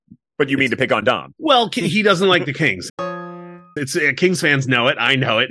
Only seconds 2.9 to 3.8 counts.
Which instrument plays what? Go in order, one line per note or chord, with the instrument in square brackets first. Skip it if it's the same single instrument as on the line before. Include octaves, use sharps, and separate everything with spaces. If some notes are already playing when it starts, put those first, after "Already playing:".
[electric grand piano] F3 D#6 [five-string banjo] C#5